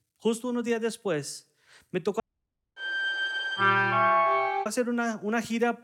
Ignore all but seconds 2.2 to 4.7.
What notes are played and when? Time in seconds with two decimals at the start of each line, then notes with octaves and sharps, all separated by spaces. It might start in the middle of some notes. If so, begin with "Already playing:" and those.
2.79 G6
3.58 A#2 G3
3.91 E5 G#5 C#6
4.27 G4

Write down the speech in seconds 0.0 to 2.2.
justo unos días después, me tocó